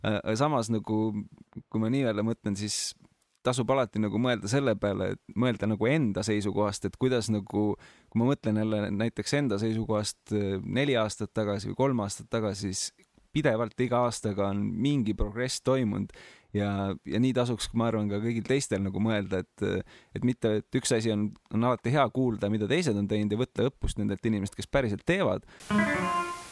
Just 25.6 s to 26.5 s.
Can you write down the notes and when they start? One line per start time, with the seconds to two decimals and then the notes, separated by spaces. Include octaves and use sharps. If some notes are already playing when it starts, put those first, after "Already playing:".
25.71 G#3
25.78 E4
25.86 D4
25.94 F#3
26.02 F4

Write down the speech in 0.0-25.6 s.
samas nagu, kui ma nii-öelda mõtlen, siis tasub alati nagu mõelda selle peale, et mõelda nagu enda seisukohast, et kuidas nagu, kui ma mõtlen jälle näiteks enda seisukohast äh, neli aastat tagasi või kolm aastat tagasi, siis pidevalt iga aastaga on mingi progress toimunud. Ja, ja nii tasuks, ma arvan, ka kõigil teistel nagu mõelda, et, et mitte, et üks asi on, on alati hea kuulda, mida teised on teinud ja võtta õppust nendelt inimestelt, kes päriselt teevad,